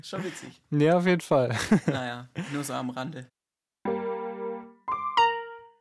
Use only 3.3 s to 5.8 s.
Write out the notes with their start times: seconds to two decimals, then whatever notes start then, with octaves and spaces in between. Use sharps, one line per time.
3.85 G3 A#3
4.88 C6 D6
5.17 A#4 A#5 F#7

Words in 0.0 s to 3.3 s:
Schon witzig. Ja, auf jeden Fall. Naja, nur so am Rande.